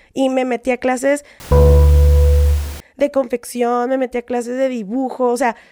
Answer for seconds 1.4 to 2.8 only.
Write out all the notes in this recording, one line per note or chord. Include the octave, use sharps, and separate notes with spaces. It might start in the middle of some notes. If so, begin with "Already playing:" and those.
D2 B4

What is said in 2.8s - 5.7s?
de confección, me metí a clases de dibujo, o sea,